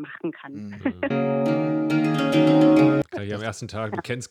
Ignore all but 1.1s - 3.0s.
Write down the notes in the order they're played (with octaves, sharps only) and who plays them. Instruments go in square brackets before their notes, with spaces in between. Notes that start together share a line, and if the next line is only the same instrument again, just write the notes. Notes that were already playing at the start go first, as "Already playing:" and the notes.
Already playing: [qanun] C#3 F#3 A#3 G#4
D#3 A#3
D#3 A#3 A#4
G#4
C#4 D#4
D#3 F#3 A#3 D#4
C4
C#4
C#3 G#3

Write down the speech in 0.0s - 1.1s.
machen kann. Mhm.